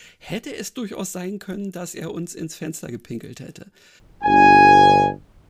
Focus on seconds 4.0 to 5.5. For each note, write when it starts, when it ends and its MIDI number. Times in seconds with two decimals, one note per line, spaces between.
4.24 5.08 31
4.24 5.08 80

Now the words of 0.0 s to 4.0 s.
hätte es durchaus sein können, dass er uns ins Fenster gepinkelt hätte.